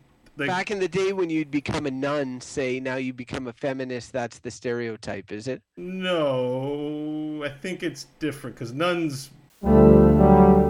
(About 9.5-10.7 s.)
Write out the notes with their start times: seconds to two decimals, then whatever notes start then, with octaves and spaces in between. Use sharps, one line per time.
9.64 D2 F3 G3 A3
10.16 F#3 G3